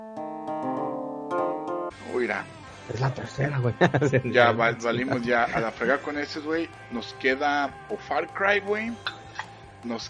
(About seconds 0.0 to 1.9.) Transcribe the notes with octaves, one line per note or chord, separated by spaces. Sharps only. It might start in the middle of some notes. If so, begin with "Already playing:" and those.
Already playing: A3
D#3
D#3
C3
D3
F3
D#3
F3